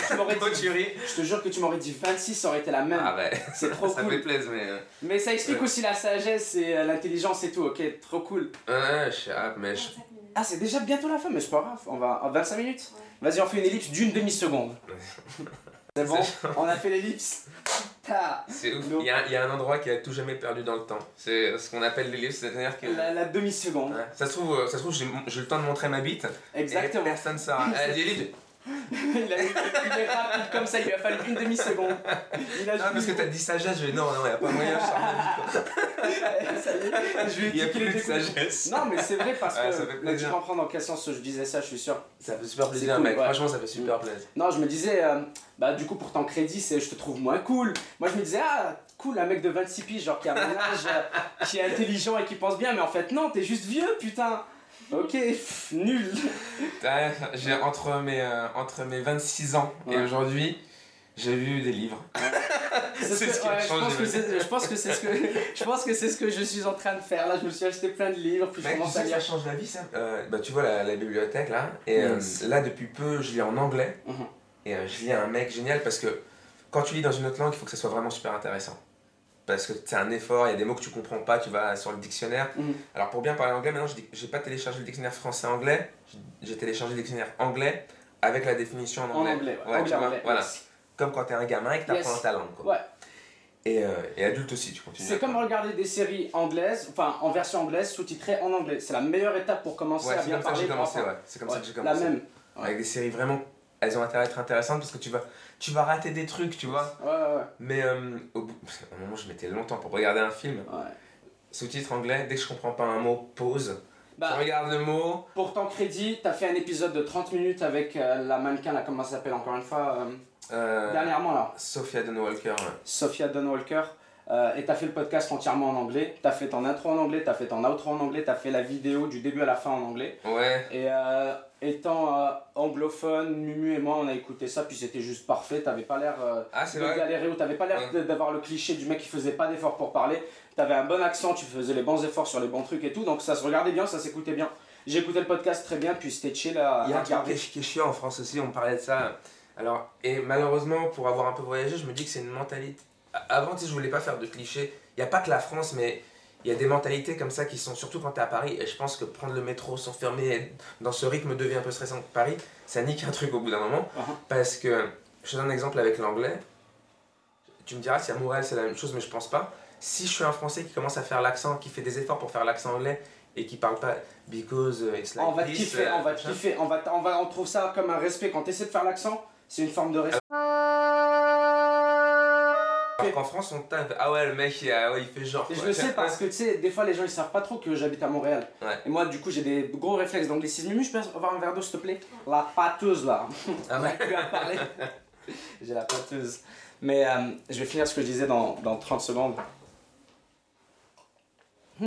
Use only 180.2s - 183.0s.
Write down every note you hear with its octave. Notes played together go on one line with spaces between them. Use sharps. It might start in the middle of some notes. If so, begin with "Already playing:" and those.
D4
D#5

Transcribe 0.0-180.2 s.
tu m'aurais dit, je te jure que tu m'aurais dit 26, ça aurait été la même. Ah ouais. C'est trop ça cool. fait plaisir, mais. euh, Mais ça explique Ouais. aussi la sagesse et euh, l'intelligence et tout, ok, trop cool. Ouais, je ah, mais je- 25 minutes. Ah, c'est déjà bientôt la fin, mais c'est pas grave, on va en 25 minutes. Vas-y, on fait une ellipse d'une demi-seconde. C'est bon, on a fait l'ellipse. C'est ouf. Il y, a, il y a un endroit qui a tout jamais perdu dans le temps. C'est ce qu'on appelle l'ellipse, c'est-à-dire que. La, la demi-seconde. Ouais. Ça se trouve, euh, ça se trouve j'ai j'ai le temps de montrer ma bite. Exactement. Et personne ne saura. Dit il, a, il est rapide comme ça, il lui a fallu une demi-seconde. Il a Ah, parce que t'as dit sagesse, je vais non, non, il n'y a pas moyen, je. Ça y est, je lui ai Il n'y a piqué plus les de deux coups. sagesse. Non, mais c'est vrai parce Ouais, que là, tu comprends dans quel sens je disais ça, je suis sûr. Ça fait super plaisir, cool, mec. ouais. Franchement, ça fait super plaisir. Non, je me disais, euh, bah du coup, pour ton crédit, c'est je te trouve moins cool. Moi, je me disais, ah, cool, un mec de 26 piges, genre qui a mon âge, euh, qui est intelligent et qui pense bien, mais en fait, non, t'es juste vieux, putain. Ok, pff, nul. Ouais, J'ai entre mes, euh, entre mes 26 ans et aujourd'hui, j'ai lu des livres. C'est ce qui a ouais, changé pense que ma c'est- je pense que c'est ce que je pense que c'est ce que je suis en train de faire. Là, je me suis acheté plein de livres, puis je commence à ça change la vie, ça Euh, bah, Tu vois la, la bibliothèque là, et euh, là depuis peu, je lis en anglais. Mhm. Et euh, je lis un mec génial parce que quand tu lis dans une autre langue, il faut que ça soit vraiment super intéressant. Parce que c'est un effort, il y a des mots que tu comprends pas, tu vas sur le dictionnaire. Mhm. Alors pour bien parler anglais, maintenant je j'ai pas téléchargé le dictionnaire français-anglais, j'ai téléchargé le dictionnaire anglais avec la définition en En anglais. anglais, ouais. Ouais, anglais, tu vois, anglais, voilà. yes. Comme quand t'es un gamin et que t'apprends Yes. ta langue. Quoi. Ouais. Et, euh, et adulte aussi, tu continues. C'est comme regarder des séries anglaises, enfin en version anglaise, sous-titrées en anglais. C'est la meilleure étape pour commencer Ouais, à c'est bien comme ça que parler. j'ai commencé, pour ouais. C'est comme ça que j'ai La commencé. même. Avec des séries vraiment, elles ont intérêt à être intéressantes parce que tu vas, tu vas rater des trucs, tu vois. Ouais, ouais, Mais euh, au bout, à un moment, je mettais longtemps pour regarder un film. ouais. Sous-titre anglais, dès que je comprends pas un mot, pause. Bah, je regarde le mot. pour ton crédit, t'as fait un épisode de 30 minutes avec euh, la mannequin, là, comment ça s'appelle encore une fois euh, Euh, Dernièrement, là. Sophia Don Walker. ouais. Sophia Don Walker. Euh, et t'as fait le podcast entièrement en anglais. T'as fait ton intro en anglais, t'as fait ton outro en anglais, t'as fait la vidéo du début à la fin en anglais. Ouais. Et euh, étant euh, anglophone, Mumu et moi, on a écouté ça, puis c'était juste parfait. T'avais pas l'air Ah, de vrai. galérer ou t'avais pas l'air Ouais. d'avoir le cliché du mec qui faisait pas d'efforts pour parler. T'avais un bon accent, tu faisais les bons efforts sur les bons trucs et tout, donc ça se regardait bien, ça s'écoutait bien. J'ai écouté le podcast très bien, puis c'était chill à, Il y a un truc qui regarder. est, qui est chiant en France aussi, on parlait de ça. Alors, et malheureusement, pour avoir un peu voyagé, je me dis que c'est une mentalité. Avant, tu sais, je voulais pas faire de clichés. Il n'y a pas que la France, mais il y a des mentalités comme ça qui sont, surtout quand tu es à Paris. Et je pense que prendre le métro, s'enfermer dans ce rythme de vie un peu stressant de Paris, ça nique un truc au bout d'un moment. Uh-huh. Parce que, je te donne un exemple avec l'anglais. Tu me diras si à Montréal c'est la même chose, mais je pense pas. Si je suis un Français qui commence à faire l'accent, qui fait des efforts pour faire l'accent anglais et qui parle pas because uh, it's like on va this, kiffer, euh, on va kiffer, on, va, on, va, on trouve ça comme un respect. Quand tu essaies de faire l'accent, c'est une forme de respect.